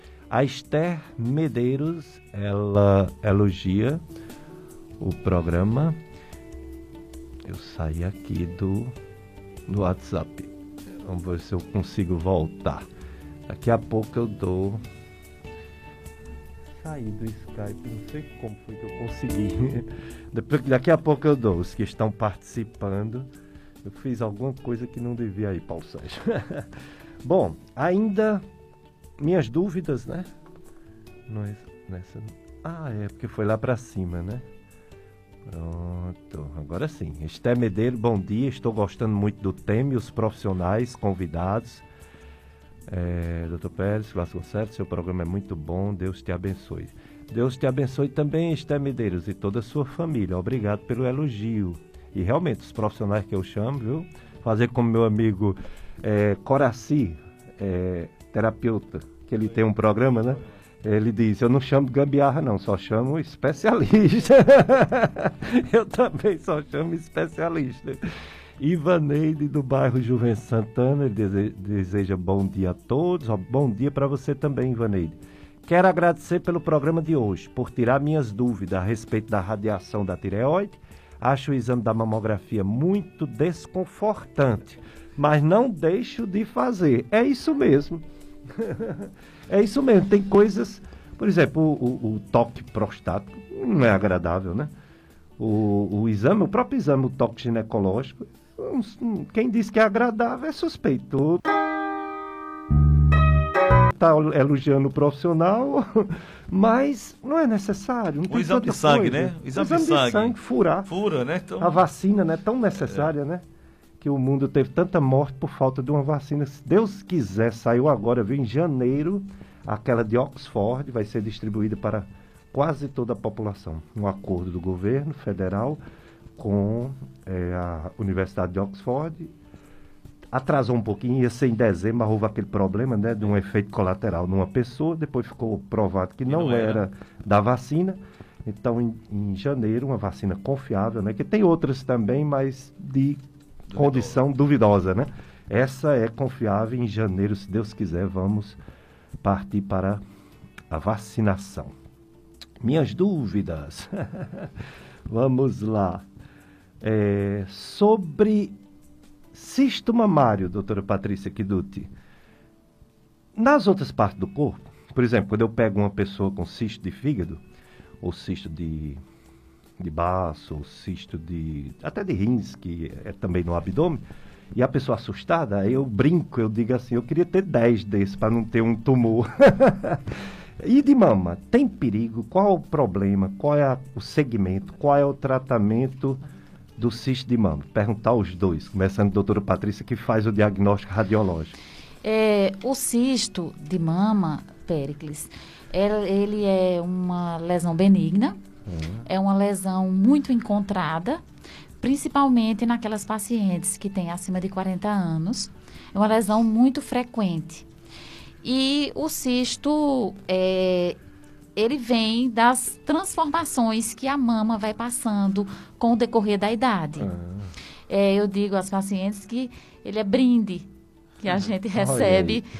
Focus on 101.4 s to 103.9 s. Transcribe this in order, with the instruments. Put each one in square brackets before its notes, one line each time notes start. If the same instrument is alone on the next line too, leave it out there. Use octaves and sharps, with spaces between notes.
[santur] D#4 G4
[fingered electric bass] D2
[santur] D#5
F#3 G4 D#5
[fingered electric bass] B1 [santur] B4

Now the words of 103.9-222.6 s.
Está elogiando o profissional, mas não é necessário. Não o exame de sangue, coisa. né? O exame, o exame de, sangue. de, sangue. furar. Fura, né? Então... A vacina, né? Tão necessária, é. né? Que o mundo teve tanta morte por falta de uma vacina. Se Deus quiser, saiu agora, viu? Em janeiro, aquela de Oxford vai ser distribuída para quase toda a população. Um acordo do governo federal com é, a Universidade de Oxford atrasou um pouquinho, ia ser em dezembro, mas houve aquele problema né, de um efeito colateral numa pessoa, depois ficou provado que, não, não era. era. da vacina. Então, em, em, janeiro, uma vacina confiável, né, que tem outras também, mas de condição duvidosa, né? Essa é confiável, em janeiro, se Deus quiser, vamos partir para a vacinação. Minhas dúvidas. vamos lá. É, sobre Cisto mamário, doutora Patrícia Kiduti. Nas outras partes do corpo, por exemplo, quando eu pego uma pessoa com cisto de fígado, ou cisto de, de baço, ou cisto de. até de rins, que é também no abdômen, e a pessoa assustada, eu brinco, eu digo assim, eu queria ter 10 desses para não ter um tumor. e de mama, tem perigo? Qual o problema? Qual é a, o segmento? Qual é o tratamento? Do cisto de mama? Perguntar aos dois, começando a doutora Patrícia, que faz o diagnóstico radiológico. É, o cisto de mama, Péricles, ele é uma lesão benigna, uhum. é uma lesão muito encontrada, principalmente naquelas pacientes que têm acima de 40 anos. É uma lesão muito frequente. E o cisto, é, ele vem das transformações que a mama vai passando com o decorrer da idade. Ah. É, eu digo às pacientes que ele é brinde que a gente recebe